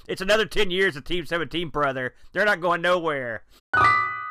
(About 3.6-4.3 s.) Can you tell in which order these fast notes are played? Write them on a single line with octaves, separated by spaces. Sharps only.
F#6 D#6 D6 B6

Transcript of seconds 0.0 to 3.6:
It's another ten years of Team Seventeen, brother. They're not going nowhere.